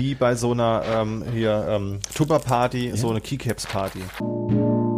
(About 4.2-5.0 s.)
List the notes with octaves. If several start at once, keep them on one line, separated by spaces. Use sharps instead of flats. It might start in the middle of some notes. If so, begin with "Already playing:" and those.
Already playing: A#2 G#3 D4
A#2 G#3 D4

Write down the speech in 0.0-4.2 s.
wie bei so einer ähm, hier ähm, Tupper-Party, ja. so eine Keycaps-Party.